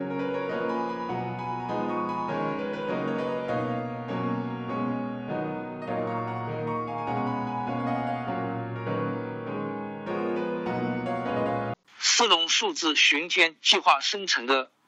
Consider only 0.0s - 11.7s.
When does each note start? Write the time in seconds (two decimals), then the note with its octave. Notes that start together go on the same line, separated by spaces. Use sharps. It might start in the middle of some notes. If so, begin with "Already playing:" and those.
Already playing: C#3 F#3 C#4 A#4 C#5
0.10 A#4
0.19 B4
0.34 A#4 C#5
0.49 F3 A#3 C#4 B4 D#5
0.69 G#5 B5
0.89 G#5 B5
1.09 B2 F#3 B3 F#5 A#5
1.38 G#5 B5
1.60 A#5
1.68 F3 G#3 B3 D#4 G#5 B5
1.89 A#5 C#6
2.09 G#5 B5
2.28 D#3 G#3 C#4 A#4 C#5
2.44 A#4
2.59 B4
2.73 B4
2.88 C#3 F#3 A#3 D#4 A#4 C#5
3.07 C#5
3.18 B4 D#5
3.48 B2 A#3 D#4 C#5 F5
4.08 B2 F#3 A#3 C#4
4.68 B2 G#3 C#4
5.28 D#3 F#3 B3 D#4
5.82 D#5
5.87 A#2 F#3 A#3 D#4 C#5 F5
6.07 A#5 C#6
6.27 F#5 A#5
6.47 D#3 A#3 D#4
6.67 A#5 C#6
6.87 F5 G#5
6.98 G#5
7.07 B2 G#3 C#4 F#5 A#5
7.27 G#5 B5
7.47 G#5 B5
7.67 B2 A#3 C#4 F5 G#5
7.79 F5
7.87 D#5 F#5
8.07 C#5 F5
8.27 A#2 F#3 C#4
8.76 A#4
8.86 D#3 F#3 A#3 C#4 B4
9.46 D#3 G#3 C#4
10.06 F3 G#3 B3 A#4 C#5
10.36 B4
10.66 B2 F#3 A#3 D#4 F#5 A#5
11.06 C#5 F5
11.25 A#2 G#3 C#4 B4 D#5
11.36 D#5
11.46 C#5 F5